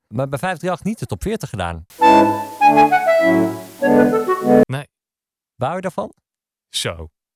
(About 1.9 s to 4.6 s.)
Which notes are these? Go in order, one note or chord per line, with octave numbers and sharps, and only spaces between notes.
G#2 G#3 C#4 E4 B4 A5
D3 A3 D4 G#5
G#5
F#5
E5
A2 F#3 C#4 E4
E2 D3 G#3 B3 D4 C#5
B4
A4
F#4
D3 G#3 B3